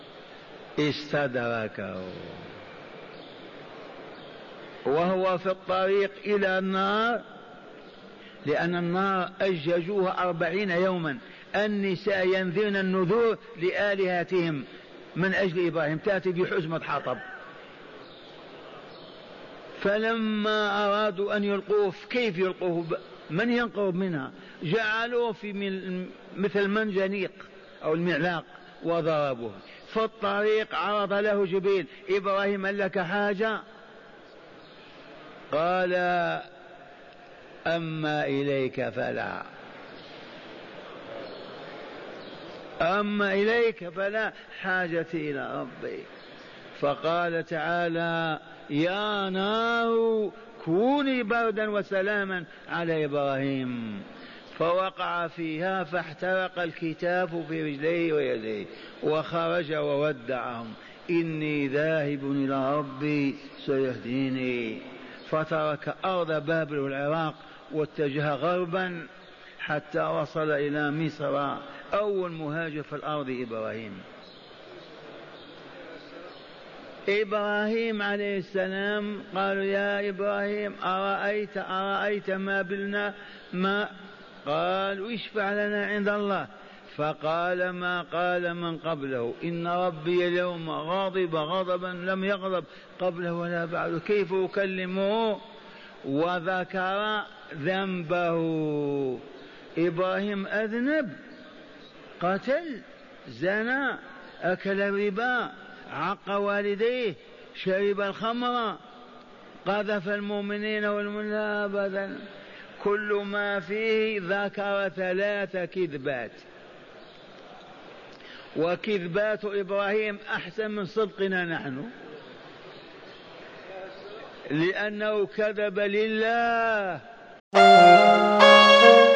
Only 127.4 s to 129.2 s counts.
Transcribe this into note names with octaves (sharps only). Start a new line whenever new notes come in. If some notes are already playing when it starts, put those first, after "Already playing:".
G3 F5
F3
G#3
C#5
A#3